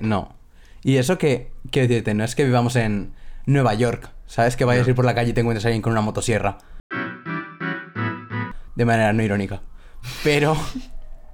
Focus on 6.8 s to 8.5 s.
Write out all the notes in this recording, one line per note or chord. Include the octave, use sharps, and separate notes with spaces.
B2 F#3 C#4 E4 G4
E3 G3 D4
E3 G3 C#4 F#4
A2 F#3 B3 E4
A2 F#3 B3